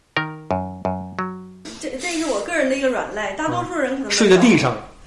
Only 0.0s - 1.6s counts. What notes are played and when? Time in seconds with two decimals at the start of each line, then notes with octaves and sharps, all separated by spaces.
0.17 D#3 A#4
0.51 F#2
0.85 F#2
1.19 F#3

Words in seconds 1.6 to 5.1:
这这是我个人的一个软肋，大多数人可能睡在地上。